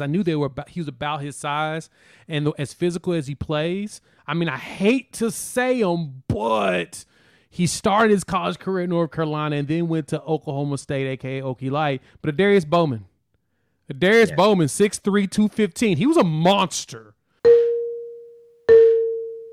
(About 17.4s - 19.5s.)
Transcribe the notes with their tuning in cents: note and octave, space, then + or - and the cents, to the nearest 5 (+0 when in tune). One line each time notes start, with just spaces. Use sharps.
A#4 +10
A#4 -45